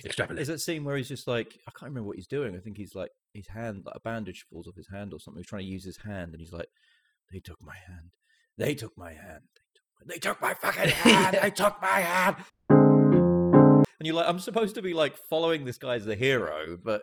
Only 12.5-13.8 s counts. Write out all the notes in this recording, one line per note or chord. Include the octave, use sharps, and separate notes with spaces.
D3 G#3 C4
F2
D3 G#3 C4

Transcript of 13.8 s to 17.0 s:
And you're like, I'm supposed to be like following this guy as the hero, but